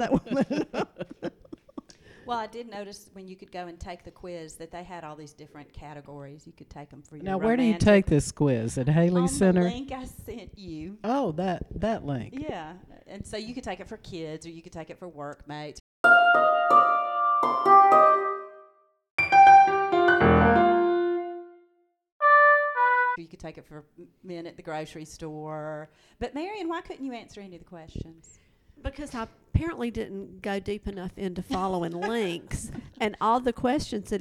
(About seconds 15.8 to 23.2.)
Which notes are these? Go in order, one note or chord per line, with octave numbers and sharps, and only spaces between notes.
F5
D#5
D5
C6
G4
D#5
D7
G5
G5
G4
F4
F#6
E1
A#3
F4
D5
B4